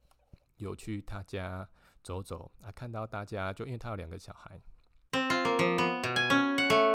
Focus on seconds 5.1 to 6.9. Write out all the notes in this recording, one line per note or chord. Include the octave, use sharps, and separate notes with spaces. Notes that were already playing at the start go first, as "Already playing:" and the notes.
C4
F4
A#3
F3
B3
B2
G#5
C#4
F#5
A3